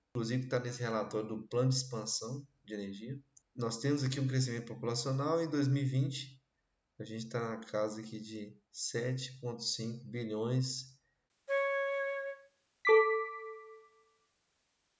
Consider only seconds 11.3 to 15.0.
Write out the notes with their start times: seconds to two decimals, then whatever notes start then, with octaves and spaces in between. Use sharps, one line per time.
11.48 C#5
12.85 A4 D6 B6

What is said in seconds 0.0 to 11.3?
inclusive está nesse relatório do Plano de Expansão de Energia, nós temos aqui um crescimento populacional em 2020 a gente está na casa aqui de 7,5 bilhões